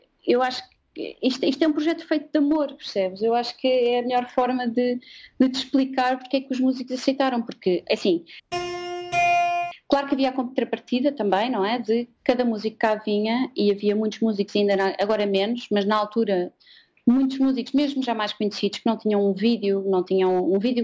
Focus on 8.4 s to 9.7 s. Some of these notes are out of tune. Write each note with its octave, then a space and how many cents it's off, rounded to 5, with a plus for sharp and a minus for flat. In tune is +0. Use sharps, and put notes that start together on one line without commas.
F4 +20
F4 -5